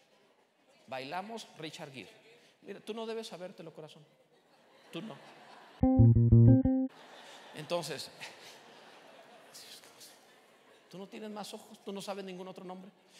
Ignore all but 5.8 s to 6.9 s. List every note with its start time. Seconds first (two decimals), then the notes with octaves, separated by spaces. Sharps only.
5.83 C4
5.99 A#2
6.16 A#2
6.32 A#2
6.48 C4
6.65 C4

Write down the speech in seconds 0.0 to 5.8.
Bailamos Richard Gere. Mira, tú no debes sabértelo, corazón. Tú no.